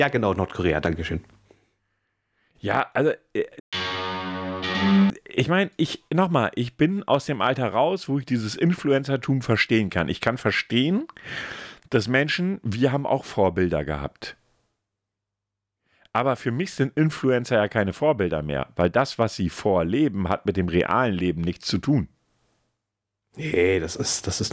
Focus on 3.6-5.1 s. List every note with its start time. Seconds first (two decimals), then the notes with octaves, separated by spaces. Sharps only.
3.74 F#2
4.64 F#2
4.75 G2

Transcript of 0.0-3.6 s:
Ja, genau, Nordkorea, Dankeschön. Ja, also äh,